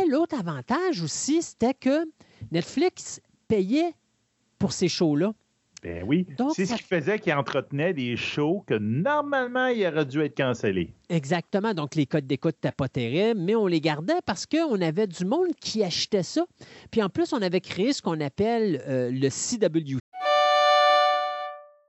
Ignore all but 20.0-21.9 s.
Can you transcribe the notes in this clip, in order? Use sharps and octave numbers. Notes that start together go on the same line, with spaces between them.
D5 F#5